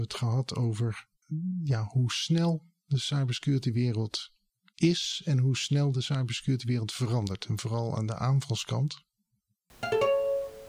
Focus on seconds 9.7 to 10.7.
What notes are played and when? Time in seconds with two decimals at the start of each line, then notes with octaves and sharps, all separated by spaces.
9.83 F5
9.92 A4
10.01 C#5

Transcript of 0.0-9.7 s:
het gehad over ja, hoe snel de cybersecurity wereld is en hoe snel de cybersecurity wereld verandert. En vooral aan de aanvalskant.